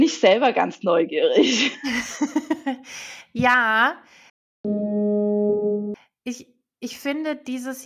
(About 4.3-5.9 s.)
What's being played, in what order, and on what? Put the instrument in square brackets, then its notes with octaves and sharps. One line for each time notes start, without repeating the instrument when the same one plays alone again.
[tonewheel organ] G#3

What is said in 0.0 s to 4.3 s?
ich selber ganz neugierig. ja,